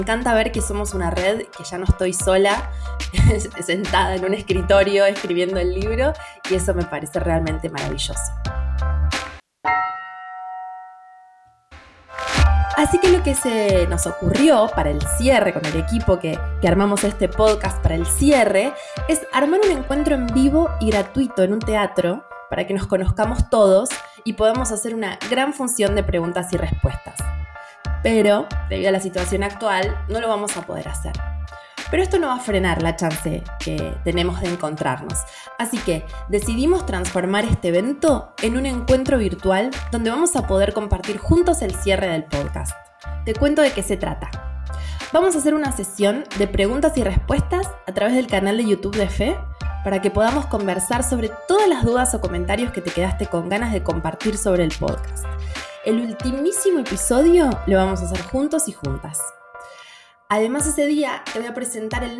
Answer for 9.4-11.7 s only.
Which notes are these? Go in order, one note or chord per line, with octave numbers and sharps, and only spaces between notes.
F#5 A#5 E6 A#6 C7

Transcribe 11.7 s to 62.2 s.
Así que lo que se nos ocurrió para el cierre con el equipo que, armamos este podcast para el cierre es armar un encuentro en vivo y gratuito en un teatro para que nos conozcamos todos y podamos hacer una gran función de preguntas y respuestas. Pero, debido a la situación actual, no lo vamos a poder hacer. Pero esto no va a frenar la chance que tenemos de encontrarnos. Así que decidimos transformar este evento en un encuentro virtual donde vamos a poder compartir juntos el cierre del podcast. Te cuento de qué se trata. Vamos a hacer una sesión de preguntas y respuestas a través del canal de YouTube de Fe para que podamos conversar sobre todas las dudas o comentarios que te quedaste con ganas de compartir sobre el podcast. El ultimísimo episodio lo vamos a hacer juntos y juntas. Además ese día te voy a presentar el